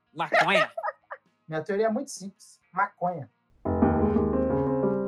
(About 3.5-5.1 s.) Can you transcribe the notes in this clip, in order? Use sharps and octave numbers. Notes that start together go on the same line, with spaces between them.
F1
D#2
G#3
D#2
C4
C#3
C4
G3